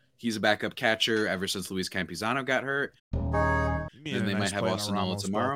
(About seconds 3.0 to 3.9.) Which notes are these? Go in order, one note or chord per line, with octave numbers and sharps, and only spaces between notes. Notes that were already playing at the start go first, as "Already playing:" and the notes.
D#1
D#4 G#4 C#5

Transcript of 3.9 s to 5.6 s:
And they nice might have Austin Nola tomorrow.